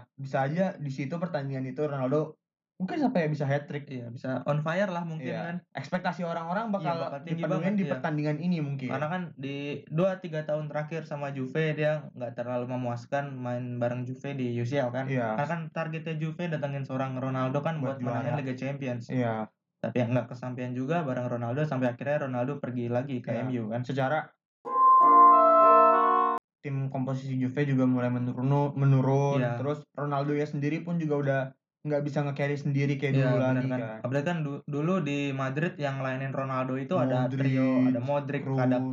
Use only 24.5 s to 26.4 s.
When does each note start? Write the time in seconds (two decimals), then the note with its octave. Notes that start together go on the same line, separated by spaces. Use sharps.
24.65 C#4 B4 C5
25.01 A#3 D4 F4
25.32 E5
25.60 A#3 D5 G5
25.92 F#4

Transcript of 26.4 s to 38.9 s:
tim komposisi Juve juga mulai menurun menurun Iya. terus Ronaldo ya sendiri pun juga udah nggak bisa nge-carry sendiri kayak Iya dulu benar lagi kan. kan. Apalagi kan du- dulu di Madrid yang lainin Ronaldo itu ada Modric, trio, ada Modric, ada Kroos.